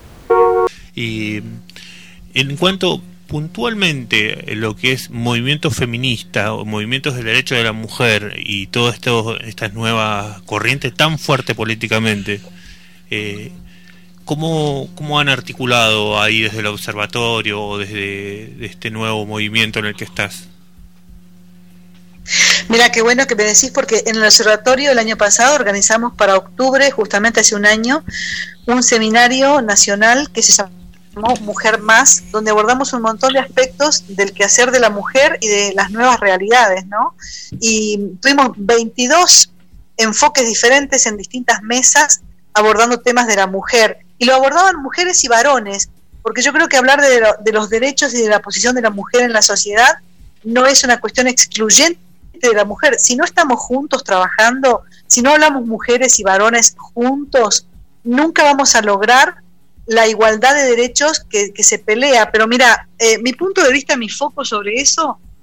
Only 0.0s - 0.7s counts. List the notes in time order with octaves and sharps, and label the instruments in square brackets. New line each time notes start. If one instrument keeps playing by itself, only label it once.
[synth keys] F#4 A#4